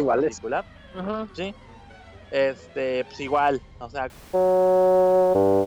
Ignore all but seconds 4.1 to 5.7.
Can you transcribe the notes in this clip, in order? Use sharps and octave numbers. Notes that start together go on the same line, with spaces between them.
F#3
G2